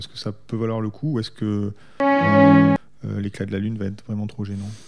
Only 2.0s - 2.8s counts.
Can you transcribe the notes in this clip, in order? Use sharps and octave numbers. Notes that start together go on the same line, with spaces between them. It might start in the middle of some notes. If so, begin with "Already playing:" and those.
Already playing: C#4
G#2 E3